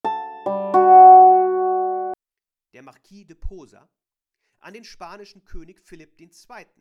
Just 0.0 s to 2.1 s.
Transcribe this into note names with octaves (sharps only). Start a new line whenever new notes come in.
A5
G3
F#4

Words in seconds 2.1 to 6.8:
der Marquis de Posa, an den spanischen König Philipp II.